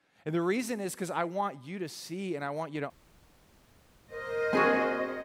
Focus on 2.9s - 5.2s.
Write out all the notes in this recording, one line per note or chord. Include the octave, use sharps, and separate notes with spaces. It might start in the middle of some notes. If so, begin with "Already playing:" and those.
A#4 C5 D#5
A#3 C4 D4 F#4 G#4 G#5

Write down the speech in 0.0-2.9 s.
And the reason is because I want you to see and I want you to